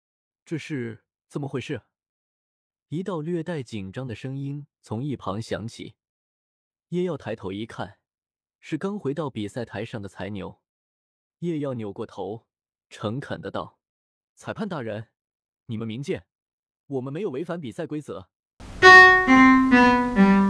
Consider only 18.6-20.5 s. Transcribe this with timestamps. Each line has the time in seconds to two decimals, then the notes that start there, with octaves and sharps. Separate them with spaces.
18.83 F#4
19.27 C4
19.72 B3
20.16 G3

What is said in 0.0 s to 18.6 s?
这是怎么回事？一道略带紧张的声音从一旁响起。叶耀抬头一看，是刚回到比赛台上的才牛。叶耀扭过头，诚恳的道：“裁判大人，你们明鉴，我们没有违反比赛规则。”